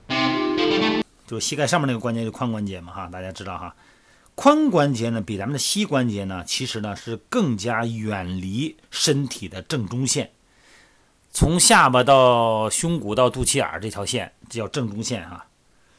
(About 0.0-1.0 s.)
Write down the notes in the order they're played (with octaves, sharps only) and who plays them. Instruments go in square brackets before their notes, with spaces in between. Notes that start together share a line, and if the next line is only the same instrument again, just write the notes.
[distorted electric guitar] C3 [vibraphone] D#4
[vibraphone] F4
G4
[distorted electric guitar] F3 [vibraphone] A4
[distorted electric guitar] G3
A3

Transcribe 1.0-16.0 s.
就是膝盖上面那个关节，就髋关节嘛哈，大家知道哈。髋关节呢，比咱们的膝关节呢，其实呢是更加远离身体的正中线。从下巴到胸骨到肚脐眼这条线，这叫正中线哈。